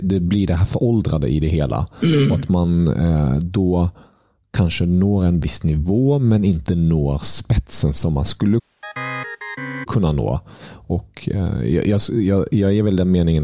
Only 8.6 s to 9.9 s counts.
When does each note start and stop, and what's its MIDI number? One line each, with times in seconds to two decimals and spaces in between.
8.83 8.91 75
8.83 8.91 80
8.96 9.23 48
8.96 9.23 71
8.96 9.23 75
8.96 9.23 80
8.96 9.23 84
8.96 9.23 87
9.24 9.34 68
9.24 9.34 70
9.41 9.54 68
9.41 9.54 82
9.41 9.54 84
9.57 9.84 49
9.57 9.84 60
9.57 9.84 71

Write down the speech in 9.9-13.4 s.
kunna nå. Och eh, jag, jag, jag, är väl den meningen